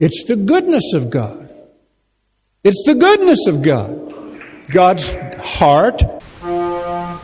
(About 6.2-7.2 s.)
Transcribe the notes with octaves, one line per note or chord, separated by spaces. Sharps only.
F3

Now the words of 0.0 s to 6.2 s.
It's the goodness of God. It's the goodness of God. God's heart